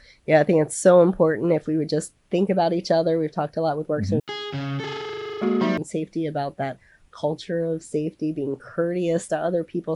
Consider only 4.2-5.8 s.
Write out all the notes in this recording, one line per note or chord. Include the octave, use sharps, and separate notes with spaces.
G#4
C#3
G#4 A4
G#3 A#3 F#4
F#3 G3 D#4 E5